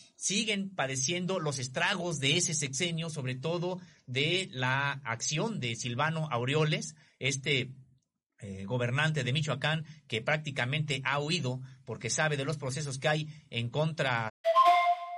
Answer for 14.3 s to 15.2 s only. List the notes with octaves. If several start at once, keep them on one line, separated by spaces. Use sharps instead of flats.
E5
C6
F5